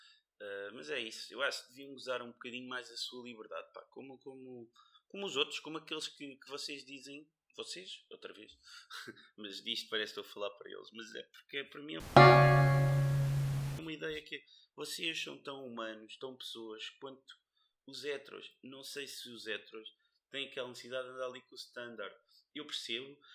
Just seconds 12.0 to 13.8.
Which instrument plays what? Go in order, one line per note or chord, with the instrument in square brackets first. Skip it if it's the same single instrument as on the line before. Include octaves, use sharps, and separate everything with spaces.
[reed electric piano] C#3 [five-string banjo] C#4 [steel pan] F#4 D5 F5